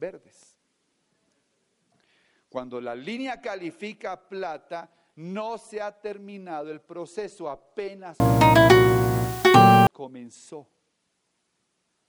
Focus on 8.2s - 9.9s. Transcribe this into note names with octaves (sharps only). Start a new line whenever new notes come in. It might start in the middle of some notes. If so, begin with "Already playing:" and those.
Already playing: C2 A#2 F3 A#3 C#4
D#4
E4
F#4
F#4
A#2 F#3 A3 G4